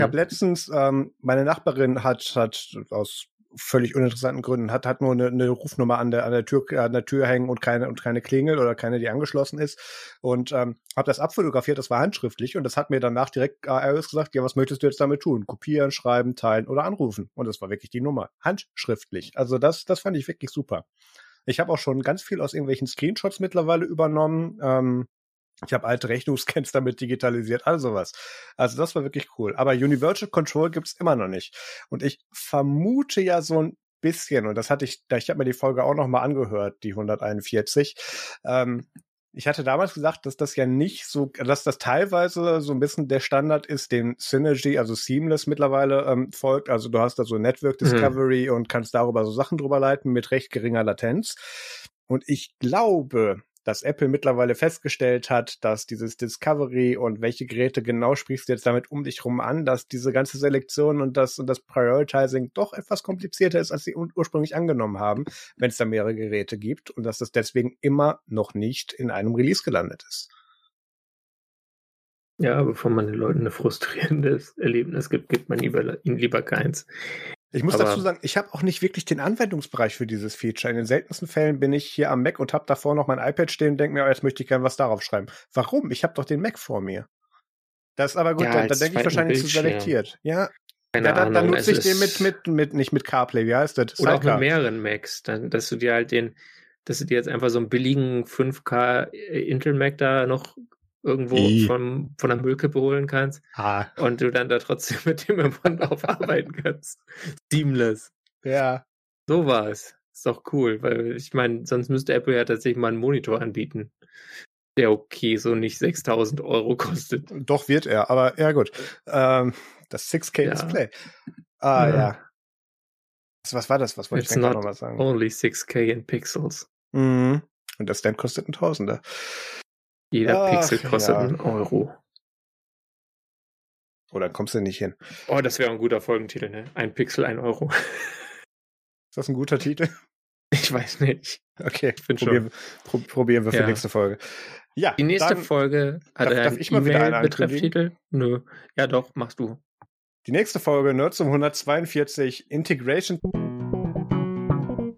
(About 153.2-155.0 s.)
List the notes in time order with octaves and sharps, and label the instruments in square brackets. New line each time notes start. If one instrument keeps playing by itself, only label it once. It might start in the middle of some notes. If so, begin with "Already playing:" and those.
[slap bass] F#3
[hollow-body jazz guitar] B2 [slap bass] E3 G#3
[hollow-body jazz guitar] B1
[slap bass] F#3
[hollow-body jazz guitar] B1 [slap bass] E3
[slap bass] D#3 F#3
[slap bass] C#3 E3 [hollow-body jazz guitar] F#3
[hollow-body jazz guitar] B2
[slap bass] C#3 E3
[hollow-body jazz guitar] B1
[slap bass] B3
A#3